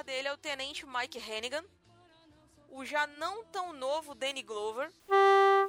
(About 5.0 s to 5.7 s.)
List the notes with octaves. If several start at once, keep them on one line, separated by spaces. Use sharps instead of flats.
G4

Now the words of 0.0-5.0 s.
dele é o Tenente Mike Hannigan. O já não tão novo Danny Glover